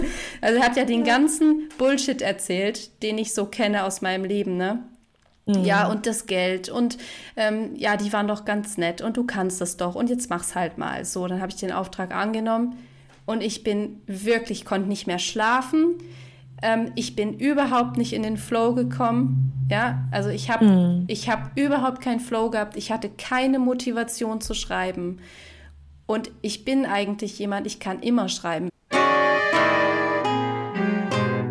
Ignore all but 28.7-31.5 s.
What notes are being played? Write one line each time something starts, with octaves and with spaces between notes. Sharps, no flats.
D#3 C#4 F#4 G#4 D5 D#5
A2 D#3 E4
A#2 C4 G#4
F#3 G#3 G4
G#2 B2 G#3 C5